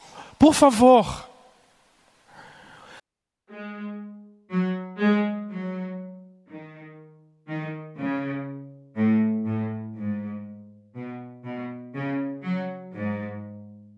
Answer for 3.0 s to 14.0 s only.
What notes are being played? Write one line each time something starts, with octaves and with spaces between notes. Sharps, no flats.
G#3
F#3
G#3
F#3
D#3
D#3
C#3
A2
A2
G#2
B2
B2
C#3
F#3
G#2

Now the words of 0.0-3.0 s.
por favor,